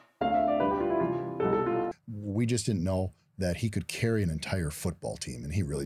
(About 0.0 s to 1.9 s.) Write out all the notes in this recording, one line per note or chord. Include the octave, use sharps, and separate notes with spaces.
D2 D3 A3 C4 F5
E5
D5
D2 D3 G3 B4
G4
F4
E4
C3 E3 G3 F4
C2 B2 G3 A4
A4
F4